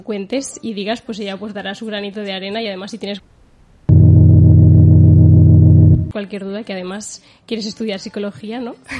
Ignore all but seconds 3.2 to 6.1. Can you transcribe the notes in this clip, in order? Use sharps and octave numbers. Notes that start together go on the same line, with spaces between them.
F#2 A#2 D#3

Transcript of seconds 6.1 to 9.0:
cualquier duda que además quieres estudiar psicología, ¿no?